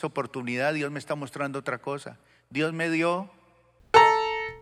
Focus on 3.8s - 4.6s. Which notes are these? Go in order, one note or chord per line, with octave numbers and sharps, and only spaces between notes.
A4 A#5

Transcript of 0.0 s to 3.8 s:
oportunidad, Dios me está mostrando otra cosa. Dios me dio,